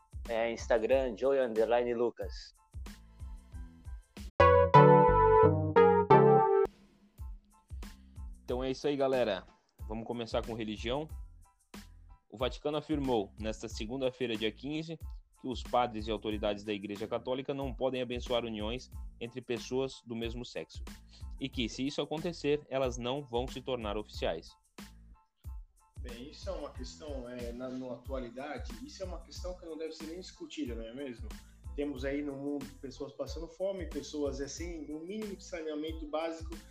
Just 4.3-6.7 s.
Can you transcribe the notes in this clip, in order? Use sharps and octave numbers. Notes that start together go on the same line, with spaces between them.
F2 B4 C#5
D3 F#3 A4 B4
G1
G2 D#3
F#2 G#4 A#4
C#3 F3 G#3 G4 A4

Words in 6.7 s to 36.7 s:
Então é isso aí galera. Vamos começar com religião. O Vaticano afirmou, nesta segunda-feira, dia 15, que os padres e autoridades da Igreja Católica não podem abençoar uniões entre pessoas do mesmo sexo, e que, se isso acontecer, elas não vão se tornar oficiais. Bem, isso é uma questão, é, na, na atualidade, isso é uma questão que não deve ser nem discutida, não é mesmo? Temos aí no mundo pessoas passando fome, pessoas assim, um mínimo de saneamento básico